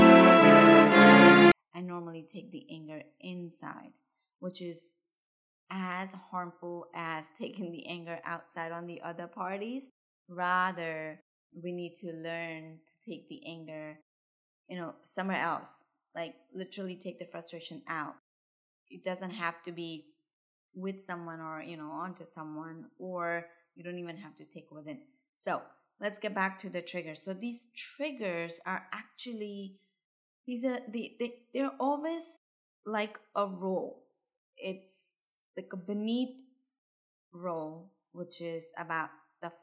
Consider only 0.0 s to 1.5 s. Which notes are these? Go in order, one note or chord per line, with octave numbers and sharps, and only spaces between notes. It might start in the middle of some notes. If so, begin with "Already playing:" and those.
Already playing: F#3 A3 C4 E4 E5
D3 F3 G#3
D3 F3 G#3 C#4 F4 F5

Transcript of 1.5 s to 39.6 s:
i normally take the anger inside which is as harmful as taking the anger outside on the other parties. Rather, we need to learn to take the anger, you know, somewhere else. Like literally take the frustration out. It doesn't have to be with someone or, you know, onto someone, or you don't even have to take within. So let's get back to the triggers. So these triggers are actually, these are, the, they, they're always like a role. It's a beneath role, which is about the